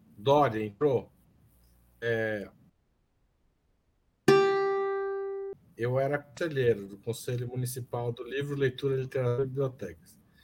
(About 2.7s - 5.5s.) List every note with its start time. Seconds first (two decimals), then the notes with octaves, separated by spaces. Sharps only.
4.28 G4